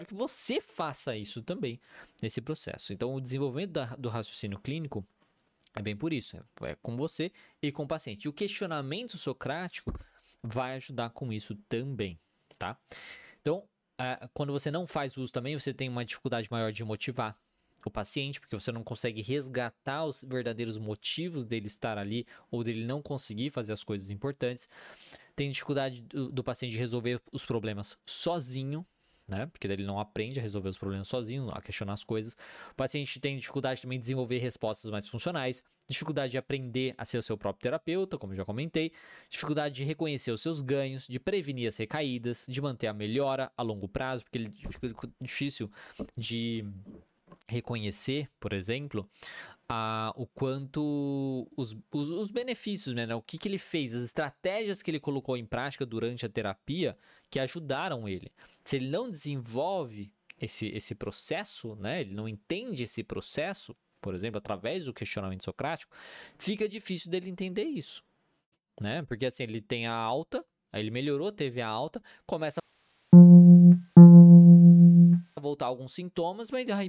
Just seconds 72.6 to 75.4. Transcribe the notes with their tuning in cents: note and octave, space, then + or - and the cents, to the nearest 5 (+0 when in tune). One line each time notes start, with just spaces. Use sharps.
F3 +5
F3 -25